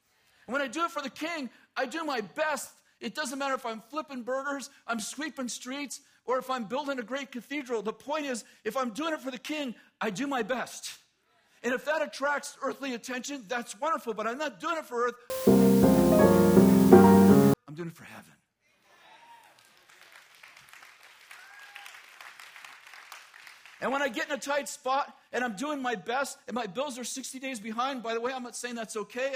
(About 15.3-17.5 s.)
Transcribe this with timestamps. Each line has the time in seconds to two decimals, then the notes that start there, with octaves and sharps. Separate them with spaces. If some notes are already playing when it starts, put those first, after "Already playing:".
Already playing: C5
15.47 C2 C3 G3 A#3
15.82 C#2 C3 F3 C5
16.12 D#5
16.19 G2 F3 A#3 C#5
16.56 F2 C3 G3
16.92 G2 G3 A#3 G5
17.04 A#5
17.29 C#3 G#3